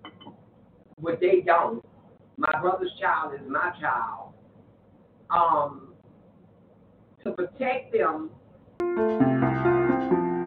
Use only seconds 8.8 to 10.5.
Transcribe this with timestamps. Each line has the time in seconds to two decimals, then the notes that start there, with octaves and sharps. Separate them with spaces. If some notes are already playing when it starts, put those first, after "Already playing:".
Already playing: F4
8.96 A3
9.20 C3
9.42 C2
9.65 F4
9.89 C4
10.11 F3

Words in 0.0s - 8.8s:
what they don't. My brother's child is my child. Um, to protect them